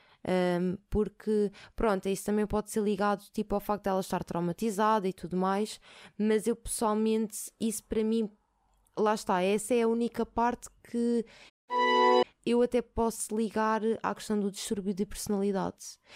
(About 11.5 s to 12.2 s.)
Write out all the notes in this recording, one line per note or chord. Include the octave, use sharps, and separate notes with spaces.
B3 F#4 A4 B5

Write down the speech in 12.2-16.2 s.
eu até posso ligar à questão do distúrbio de personalidade.